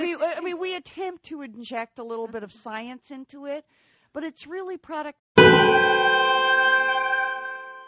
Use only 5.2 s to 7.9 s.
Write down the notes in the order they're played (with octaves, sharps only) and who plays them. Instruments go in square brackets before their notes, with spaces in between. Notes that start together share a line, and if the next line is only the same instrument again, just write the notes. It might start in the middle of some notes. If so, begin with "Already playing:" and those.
[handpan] F#4 A4 [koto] B4 [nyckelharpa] C5 [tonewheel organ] G5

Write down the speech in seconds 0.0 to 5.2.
mean, I mean, we attempt to inject a little bit of science into it, but it's really product